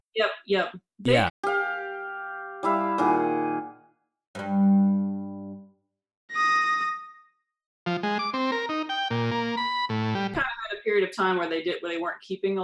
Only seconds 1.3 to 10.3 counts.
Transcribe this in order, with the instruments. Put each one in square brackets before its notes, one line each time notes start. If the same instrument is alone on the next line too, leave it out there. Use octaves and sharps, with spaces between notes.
[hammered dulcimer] G4 F5
G3 E4 E5 F5
A#2 D#3 G#4 F#5
[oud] G2 G3
[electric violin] D#6 A#6
[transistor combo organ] F3
G#3
D6
C4
A#4
D#4
G5
A#2
A#3
B5
A2
G3